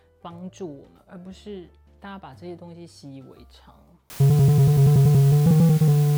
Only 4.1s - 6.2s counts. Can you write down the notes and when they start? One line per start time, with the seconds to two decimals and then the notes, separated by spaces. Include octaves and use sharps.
4.20 C#3
4.30 D3
4.39 C#3
4.48 D3
4.58 C#3
4.67 D3
4.77 C#3
4.86 D3
4.96 C#3
5.05 D3
5.15 C#3
5.32 D3
5.46 E3
5.51 D#3
5.60 E3
5.69 D#3
5.81 D#3
5.88 D3